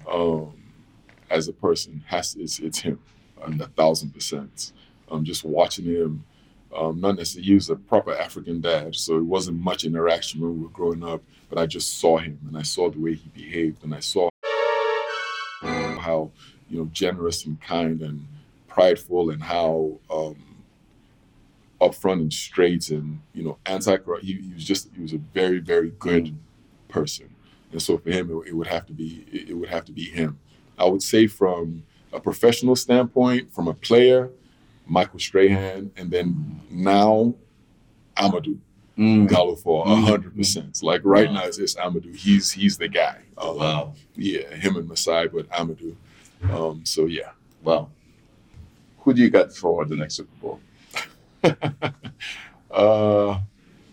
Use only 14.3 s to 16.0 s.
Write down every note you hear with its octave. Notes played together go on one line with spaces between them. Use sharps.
A4 A#4 C#5 D5 A#5
C#6 E6 F#6 G6
D#2 G#2 B3 D6 B6 C7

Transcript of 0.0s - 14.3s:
um, as a person, has it's it's him, a thousand percent. Um, just watching him, um, not necessarily he was a proper African dad, so it wasn't much interaction when we were growing up. But I just saw him, and I saw the way he behaved, and I saw